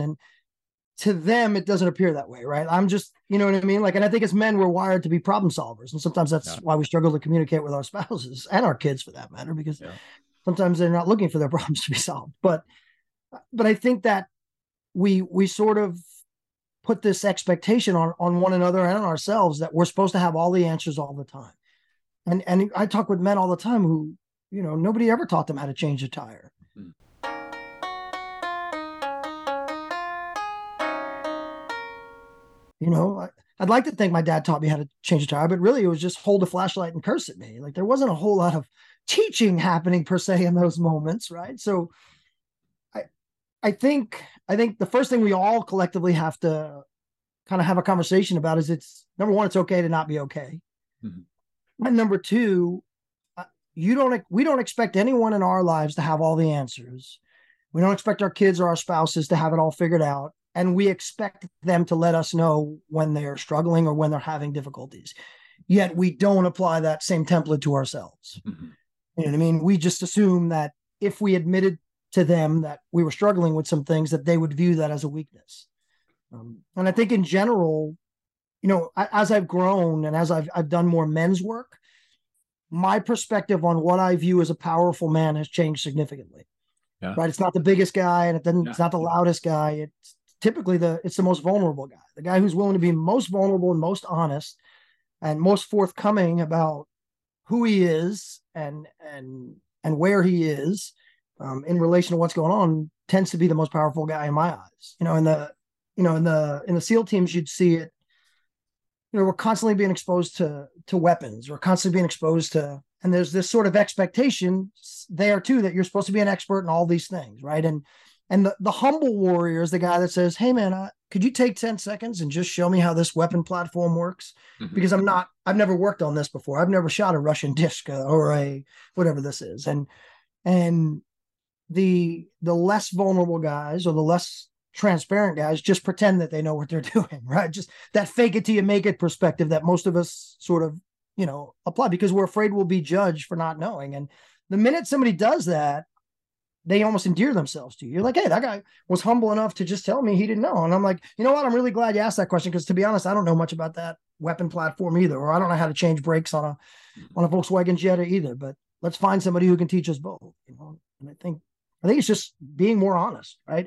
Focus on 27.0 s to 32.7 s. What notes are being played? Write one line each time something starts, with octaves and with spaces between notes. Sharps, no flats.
D#3 A#3 C#4 A#4
A#4
F#4
F#4
F4
D#4
C#4
D#4
C#4
D#4
F4
G#4
C3 F#3 C#4 D#4
D#4
A#4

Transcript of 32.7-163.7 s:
you know I'd like to think my dad taught me how to change a tire, but really it was just hold a flashlight and curse at me. Like there wasn't a whole lot of teaching happening per se in those moments, right? So I I think I think the first thing we all collectively have to kind of have a conversation about is it's number one, it's okay to not be okay. Mm-hmm. And number two, uh, you don't we don't expect anyone in our lives to have all the answers. We don't expect our kids or our spouses to have it all figured out and we expect them to let us know when they're struggling or when they're having difficulties. Yet we don't apply that same template to ourselves. Mm-hmm. You know what I mean? We just assume that if we admitted to them that we were struggling with some things, that they would view that as a weakness. Um, and I think in general, you know, as I've grown and as I've I've done more men's work, my perspective on what I view as a powerful man has changed significantly. Yeah. Right? It's not the biggest guy, and it doesn't. Yeah. It's not the loudest guy. It's typically the it's the most vulnerable guy, the guy who's willing to be most vulnerable and most honest, and most forthcoming about who he is and and and where he is um, in relation to what's going on. Tends to be the most powerful guy in my eyes. You know, in the you know in the in the SEAL teams, you'd see it you know we're constantly being exposed to to weapons we're constantly being exposed to and there's this sort of expectation there too that you're supposed to be an expert in all these things right and and the, the humble warrior is the guy that says hey man uh, could you take 10 seconds and just show me how this weapon platform works mm-hmm. because i'm not i've never worked on this before i've never shot a russian disc uh, or a whatever this is and and the the less vulnerable guys or the less transparent guys just pretend that they know what they're doing, right? Just that fake it till you make it perspective that most of us sort of, you know, apply because we're afraid we'll be judged for not knowing. And the minute somebody does that, they almost endear themselves to you. You're like, hey, that guy was humble enough to just tell me he didn't know. And I'm like, you know what? I'm really glad you asked that question because to be honest, I don't know much about that weapon platform either, or I don't know how to change brakes on a on a Volkswagen Jetta either. But let's find somebody who can teach us both. You know, and I think I think it's just being more honest, right?